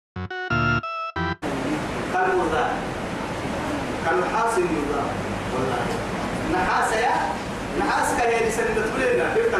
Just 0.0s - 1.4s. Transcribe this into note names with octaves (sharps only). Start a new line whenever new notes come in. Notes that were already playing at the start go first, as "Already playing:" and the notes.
F#2
F#4
D2 A#2 F4 E5 F6
E5
F2 E3 G4 B5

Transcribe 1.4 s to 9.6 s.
كالمذاب. كالحاسم يذاب. والله. نحاس يا نحاس كهي لسنة تقولنا بيبقى